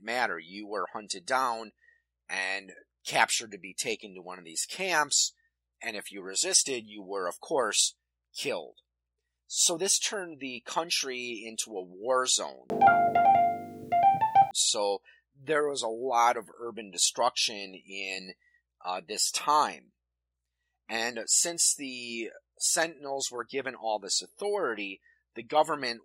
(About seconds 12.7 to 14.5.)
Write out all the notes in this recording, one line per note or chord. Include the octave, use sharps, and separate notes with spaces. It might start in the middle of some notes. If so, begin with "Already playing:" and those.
Already playing: G1 G2 E3 A3
G5
F5
F5
G5
F5
F5
G5
A5
G5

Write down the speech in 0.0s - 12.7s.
matter. You were hunted down and captured to be taken to one of these camps, and if you resisted, you were, of course, killed. So this turned the country into a war zone.